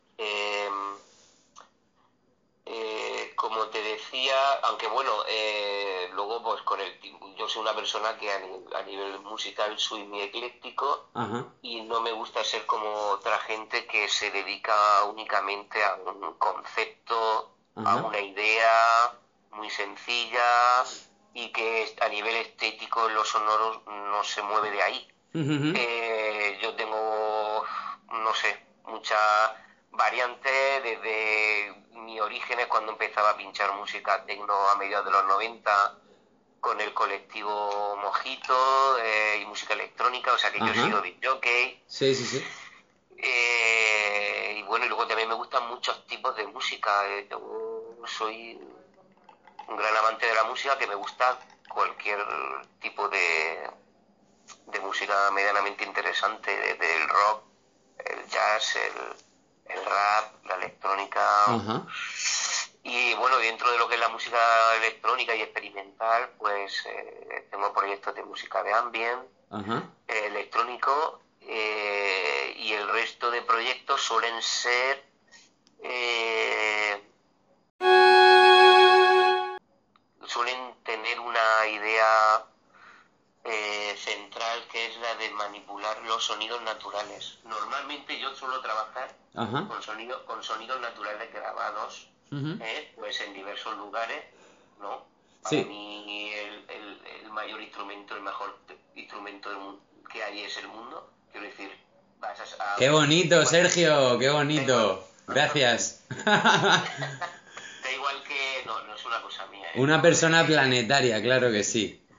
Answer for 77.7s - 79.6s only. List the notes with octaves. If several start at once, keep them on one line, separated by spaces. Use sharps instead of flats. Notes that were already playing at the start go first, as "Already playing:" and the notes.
F#4 G#5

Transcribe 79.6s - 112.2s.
suelen tener una idea eh, central que es la de manipular los sonidos naturales normalmente yo suelo trabajar Ajá. con sonidos con sonidos naturales grabados eh, pues en diversos lugares no para Sí. mí el, el- el mayor instrumento el mejor instrumento del mundo que hay es el mundo quiero decir vas a, Qué bonito, Sergio, qué bonito. Gracias. Da igual que. No, no es una cosa mía. ¿eh? Una persona planetaria, claro que sí.